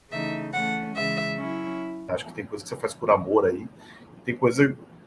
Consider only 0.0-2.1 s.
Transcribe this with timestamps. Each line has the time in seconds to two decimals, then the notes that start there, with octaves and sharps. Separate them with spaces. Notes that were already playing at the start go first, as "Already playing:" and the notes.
0.11 C#3 E3 A3 D#4 E5
0.52 E3 A3 C#4 F#5
0.95 C#3 E3 G#3 E5
1.38 F#3 C#4 E4